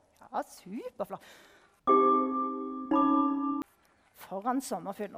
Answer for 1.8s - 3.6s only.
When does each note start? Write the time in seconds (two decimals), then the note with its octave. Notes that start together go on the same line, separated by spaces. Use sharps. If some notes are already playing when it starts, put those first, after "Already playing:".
1.87 C4 D#4 G4 D6
2.91 C#4 D#4 B5 D6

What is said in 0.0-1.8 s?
Ja, superflott.